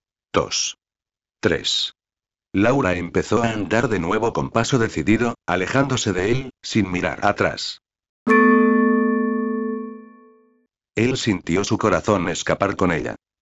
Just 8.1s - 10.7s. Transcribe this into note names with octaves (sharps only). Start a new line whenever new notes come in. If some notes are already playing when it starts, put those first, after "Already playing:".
A3 B3 A4 C#6 A6 D7